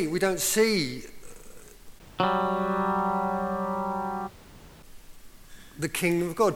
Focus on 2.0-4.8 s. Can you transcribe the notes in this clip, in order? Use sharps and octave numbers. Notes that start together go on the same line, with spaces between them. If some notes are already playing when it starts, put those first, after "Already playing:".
F#3 G3